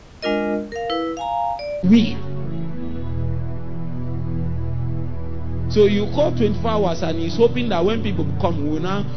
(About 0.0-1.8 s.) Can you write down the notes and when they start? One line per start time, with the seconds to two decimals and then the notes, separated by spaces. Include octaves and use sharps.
0.23 G#3 D4 F4 A#4 D#5
0.72 A#4 F5
0.90 E4 B4
1.17 F5 G#5 A#5
1.59 D5